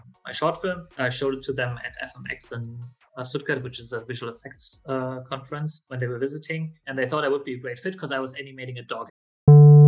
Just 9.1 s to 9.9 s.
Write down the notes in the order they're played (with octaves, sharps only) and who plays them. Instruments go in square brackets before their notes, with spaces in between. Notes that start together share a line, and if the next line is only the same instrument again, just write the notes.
[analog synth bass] D3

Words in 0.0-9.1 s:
my short film. I showed it to them at FMX uh, Stuttgart, which is a visual effects uh, conference, when they were visiting. And they thought I would be a great fit because I was animating a dog